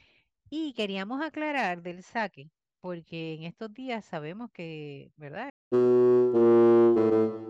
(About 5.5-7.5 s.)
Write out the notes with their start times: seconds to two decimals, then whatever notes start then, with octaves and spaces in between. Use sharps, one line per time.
5.73 B2
6.34 A#2
6.96 A2
7.11 A2